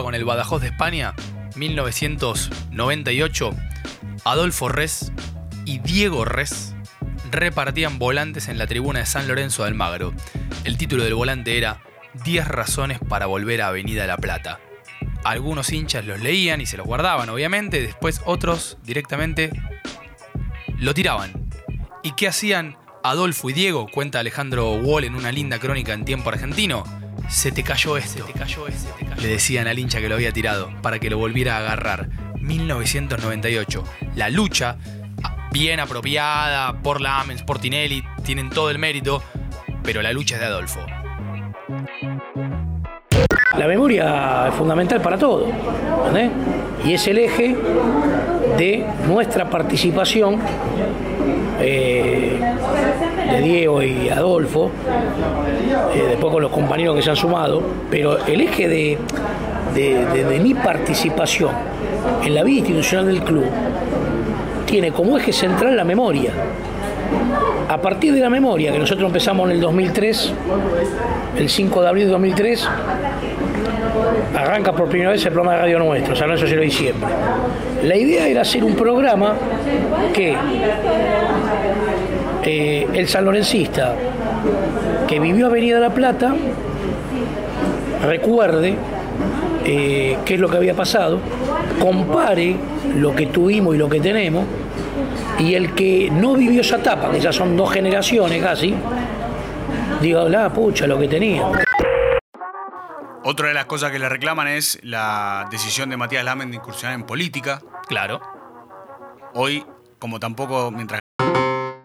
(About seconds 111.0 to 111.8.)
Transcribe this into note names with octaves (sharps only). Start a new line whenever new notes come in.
C3
F3
C3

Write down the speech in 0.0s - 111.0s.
con el Badajoz de España, 1998, Adolfo Res y Diego Res repartían volantes en la tribuna de San Lorenzo de Almagro. El título del volante era 10 razones para volver a Avenida La Plata. Algunos hinchas los leían y se los guardaban, obviamente, después otros directamente lo tiraban. ¿Y qué hacían Adolfo y Diego? Cuenta Alejandro Wall en una linda crónica en tiempo argentino. Se te cayó este, te cayó este, te cayó. Le decían al hincha que lo había tirado para que lo volviera a agarrar. 1998. La lucha, bien apropiada por la Amens, por Tinelli, tienen todo el mérito, pero la lucha es de Adolfo. La memoria es fundamental para todo. Y es el eje de nuestra participación eh, de Diego y Adolfo, eh, después con los compañeros que se han sumado, pero el eje de- de mi participación en la vida institucional del club tiene como eje central la memoria. A partir de la memoria, que nosotros empezamos en el 2003, el 5 de abril de 2003, arranca por primera vez el programa de radio nuestro, San Lorenzo 0 de diciembre. La idea era hacer un programa que eh, el sanlorencista que vivió Avenida La Plata recuerde eh, qué es lo que había pasado, compare lo que tuvimos y lo que tenemos, y el que no vivió esa etapa, que ya son dos generaciones casi, diga, la pucha, lo que tenía. Otra de las cosas que le reclaman es la decisión de Matías Lamen de incursionar en política. Claro. Hoy, como tampoco mientras